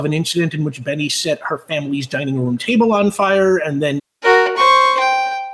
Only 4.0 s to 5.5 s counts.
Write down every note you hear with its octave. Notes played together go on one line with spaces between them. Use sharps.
F#4 A#4
C5 C#6
G5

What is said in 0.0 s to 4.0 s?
an incident in which Benny set her family's dining room table on fire, and then